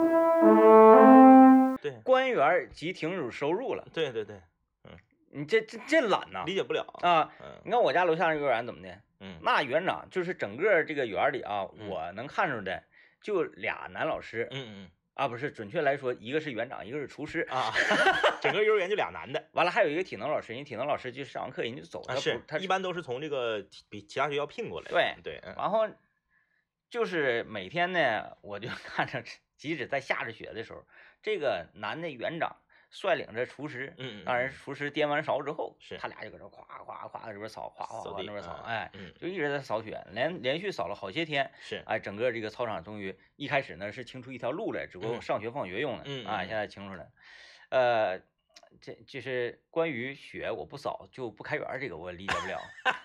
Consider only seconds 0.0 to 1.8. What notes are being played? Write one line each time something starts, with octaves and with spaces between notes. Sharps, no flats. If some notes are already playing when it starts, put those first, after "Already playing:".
Already playing: E4
A3
C4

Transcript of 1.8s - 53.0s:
对。关园即停止收入了，对对对，嗯。你这这这懒呐。理解不了。啊！嗯。你看我家楼下那幼儿园怎么的？嗯。那园长就是整个这个园里啊，嗯。我能看出的就俩男老师嗯嗯啊，不是，准确来说，一个是园长，一个是厨师嗯，啊，整个幼儿园就俩男的。完了还有一个体能老师，人家体能老师就上完课人就走，他啊，不是他一般都是从这个比其他学校聘过来的。对对，嗯然后就是每天呢，我就看着，即使在下着雪的时候，这个男的园长率领着厨师，嗯嗯当然厨师掂完勺之后，是。他俩就搁这夸夸夸这边扫，夸夸扫地夸那边扫，嗯哎，嗯。就一直在扫雪，连连续扫了好些天，是。哎，整个这个操场终于一开始呢是清出一条路来，只不过嗯。上学放学用的，啊，嗯啊现在清出来。了，呃。这就是关于雪我不扫就不开园这个我理解不了，